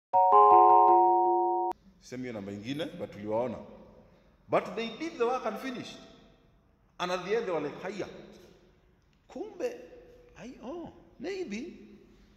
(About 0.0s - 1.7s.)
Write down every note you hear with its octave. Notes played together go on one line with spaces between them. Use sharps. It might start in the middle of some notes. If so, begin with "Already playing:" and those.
C#5 F#5 A#5
G#4 G#5 C6
F4 F#5 A#5
C#5 F#5 A#5
F4 F#5 A#5
F4
F4
F4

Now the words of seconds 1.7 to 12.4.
semi hiyo namba ingine, but tuliwaona. But they did the work and finished. And at the end they were like, haya. Kumbe, I, oh, maybe